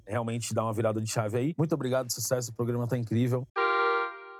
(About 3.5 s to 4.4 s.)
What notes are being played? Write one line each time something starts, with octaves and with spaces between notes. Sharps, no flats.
F4 G4 A#4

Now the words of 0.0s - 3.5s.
Realmente dá uma virada de chave aí. Muito obrigado, sucesso. O programa tá incrível.